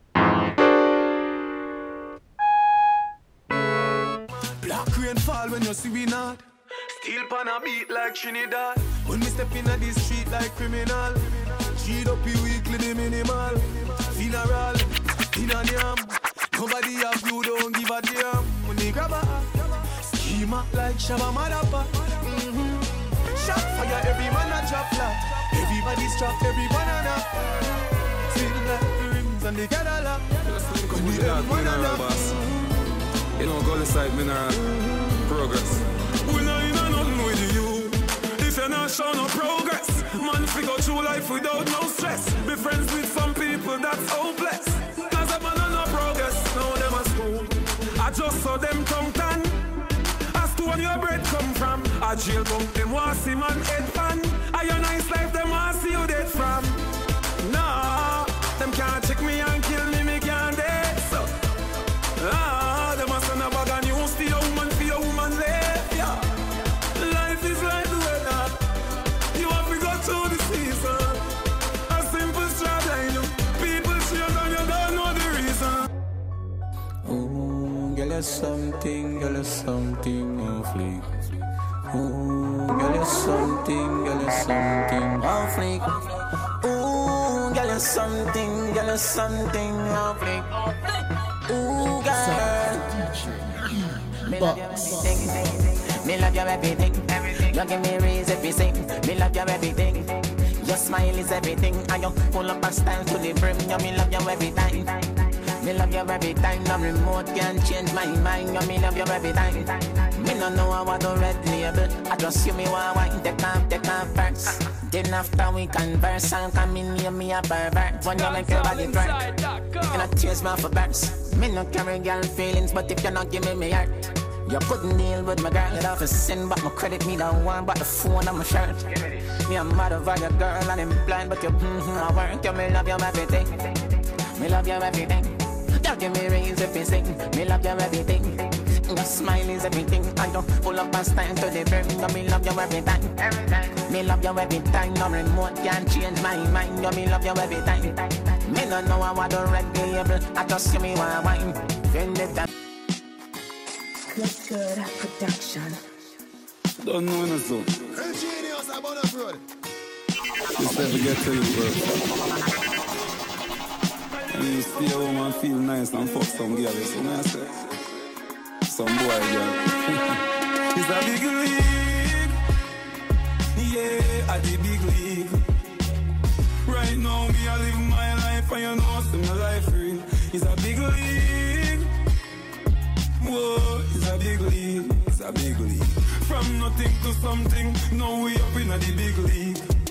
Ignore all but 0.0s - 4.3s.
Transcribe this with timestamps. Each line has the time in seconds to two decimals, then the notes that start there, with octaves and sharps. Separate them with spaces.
0.15 F2 G#2 E3
0.58 D4 F#4 G#4 A#4 C5 D5
2.40 G#5
3.51 C#3 A3 B4 C#5 C#6 E6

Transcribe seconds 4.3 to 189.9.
Black rain fall when you see we not. Steel pan a beat like Trinidad. When we step in the street like criminal. Cheat up weekly the minimal. Funeral, in a yam. Nobody have you don't give a damn. When they grab a schema like Shabba Motherfucker. Mm-hmm. Shot fire, every man a drop flat. Everybody's trapped, every banana. Feel like the rims and the Cadillac. Come with that mineral, boss. You know, go inside mineral. Progress. We know you know nothing with you. If you're not showing no progress, man, figure through life without no stress. Be friends with some people that's hopeless. Cause a man on no progress, now them a school. I just saw them tongue tan. As to where your bread come from. A jail bunk, them want see man head fan. A your nice life, them want see you dead from. Nah, them can't check me and kill me, me can't dead. So, ah, them a send a bag of news to your woman, for your woman left, yeah. Life is like the weather. You have to go through the season. A simple struggle, you people change and you don't know the reason. Ooh, girl, you're something, girl, you're something fleek. Ooh, girl, you're something, girl, you're something. Ooh, girl, you're something, girl, you're something fleek. Ooh, girl. Me love your everything. Me love your everything. You give me raise everything. Me love your everything. Your smile is everything, and you pull up a style to the brim. You me love you every time. Me love you every time. No remote can change my mind. You me love you every time. Me no know how I do red label. I just you me one wine. Take off, take off first. Then after we converse, I'll come in near me a pervert. When you make your body drunk, and I tears me for burst. Me no carry girl feelings, but if you not give me me heart. You couldn't deal with my girl, it off a sin, but my credit me don't want, but the phone on my shirt. Me a mad over your girl, and I'm blind, but you mm-hmm, I work, you me love you everything. Me love you everything. You give me raise everything. Me love you everything. Your smile is everything. I don't pull up and stand to the brim. You me love you every time. Me love you every time. No remote can change my mind. You me love you every time. Me no know how I do red label. I just see me one wine. Vendetta. What's good production? Don't know no so. Genius, I'm on a road. This never get to you, bro. And you stay home and feel nice and fuck some girl, you know what I say? Some boy girl. it's a big league. Yeah, at the big league. Right now, me, I live my life and you know, see my life real. It's a big league. Whoa, it's a big league. It's a big league. From nothing to something, now we up in the big league.